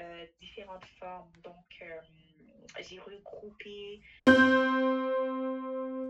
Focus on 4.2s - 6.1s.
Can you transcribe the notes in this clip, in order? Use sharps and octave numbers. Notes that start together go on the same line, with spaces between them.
C4 G6